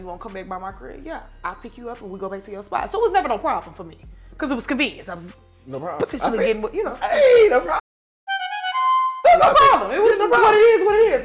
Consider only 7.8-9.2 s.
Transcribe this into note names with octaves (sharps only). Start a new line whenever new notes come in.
G5
F#5
G#5
F#5
C6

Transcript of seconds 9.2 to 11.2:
So it's no problem. It was it's no this is what it is. What it is.